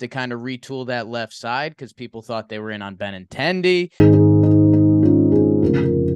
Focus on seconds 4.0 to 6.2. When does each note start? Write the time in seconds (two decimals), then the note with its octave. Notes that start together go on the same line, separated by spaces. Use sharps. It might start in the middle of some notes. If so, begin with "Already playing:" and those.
Already playing: G#1 G#2 D#3 D#4 G#4
4.13 D#4 G#4
4.43 D#4
4.73 D#4
5.03 C#4 F4
5.32 D#4 G#4
5.62 F1 F2 C#3 F4 A#4
5.84 F4 A#4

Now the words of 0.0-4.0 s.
to kind of retool that left side? Because people thought they were in on Benintendi.